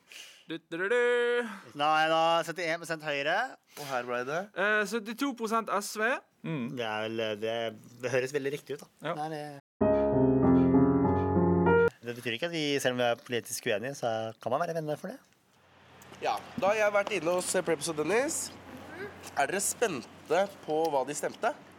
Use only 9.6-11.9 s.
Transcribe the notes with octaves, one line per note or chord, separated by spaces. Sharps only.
C#2 D#5
C3
F2
C#3
F#2
F3
A#4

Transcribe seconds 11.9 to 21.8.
det, betyr ikke at vi, selv om vi er politisk uenige, så kan man være venner for det. Ja, Da har jeg vært inne hos Preps og Dennis. Er dere spente på hva de stemte?